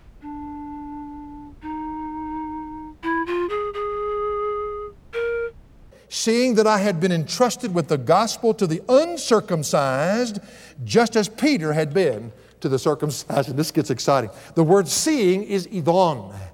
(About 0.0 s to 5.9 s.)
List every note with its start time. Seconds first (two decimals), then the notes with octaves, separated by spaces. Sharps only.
0.21 D4
1.62 D#4
3.03 E4
3.26 F4
3.49 G#4
3.74 G#4
5.13 A#4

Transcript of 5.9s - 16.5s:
seeing that I had been entrusted with the gospel to the uncircumcised, just as Peter had been to the circumcision. This gets exciting. The word seeing is idon.